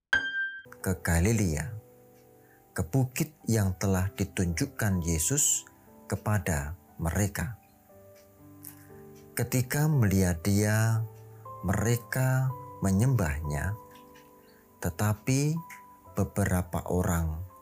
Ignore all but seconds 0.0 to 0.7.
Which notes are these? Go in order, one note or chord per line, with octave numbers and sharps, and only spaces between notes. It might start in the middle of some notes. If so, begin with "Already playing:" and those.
G6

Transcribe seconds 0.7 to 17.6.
ke Galilea ke bukit yang telah ditunjukkan Yesus kepada mereka. Ketika melihat Dia, mereka menyembahnya, tetapi beberapa orang